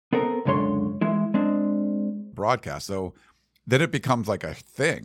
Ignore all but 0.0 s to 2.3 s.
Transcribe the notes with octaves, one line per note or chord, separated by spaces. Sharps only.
B3 C4 A4 A#4
C#2 F#2 D3 G#3 C#5 C6
E3 G#3 E4
G#3 C4 D4